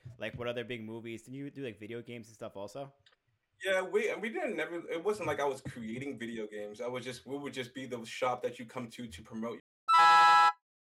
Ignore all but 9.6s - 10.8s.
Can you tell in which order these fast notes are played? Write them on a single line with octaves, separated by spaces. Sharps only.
E6 B5 G#5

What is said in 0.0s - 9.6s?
Like what other big movies? Did you do like video games and stuff also? Yeah, we we didn't never. It wasn't like I was creating video games. I was just we would just be the shop that you come to to promote